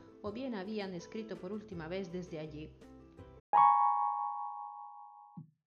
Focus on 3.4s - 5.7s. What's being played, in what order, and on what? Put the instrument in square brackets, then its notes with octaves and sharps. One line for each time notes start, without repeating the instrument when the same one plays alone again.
[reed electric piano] G#5 A#5 B5 C#6